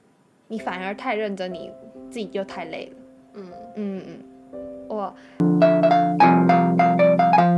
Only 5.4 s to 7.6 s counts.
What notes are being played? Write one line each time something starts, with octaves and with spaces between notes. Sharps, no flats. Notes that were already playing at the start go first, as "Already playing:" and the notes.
Already playing: F2 D3 F3
E5
E5
F5
C2 C3 F3 G#5
F5
F5
D5
F5
G#5
F3 F5